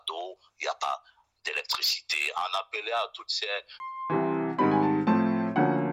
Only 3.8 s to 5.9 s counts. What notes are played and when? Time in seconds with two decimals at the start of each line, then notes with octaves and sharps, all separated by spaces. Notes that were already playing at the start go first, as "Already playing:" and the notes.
Already playing: C6
4.10 C2 C3 E3
4.58 G#2 D#3 G3 C4 B5
4.71 G#5
4.83 A5
5.07 A2 F3 A3 C4 A5
5.56 D2 D3 F3 A#3 C#4 F#5